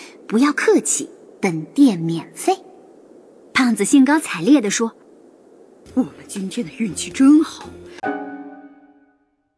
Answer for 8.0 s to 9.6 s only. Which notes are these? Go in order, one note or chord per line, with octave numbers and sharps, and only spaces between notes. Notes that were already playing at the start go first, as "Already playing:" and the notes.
C#4 D4 G#4 D#5 F#5 G5